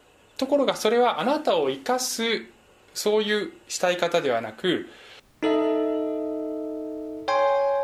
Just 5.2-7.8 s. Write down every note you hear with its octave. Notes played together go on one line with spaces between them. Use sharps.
D#4 A4 D#5 E5
C#5 G5 G#5 C6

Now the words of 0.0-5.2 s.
ところがそれはあなたを生かすそういうしたい方ではなく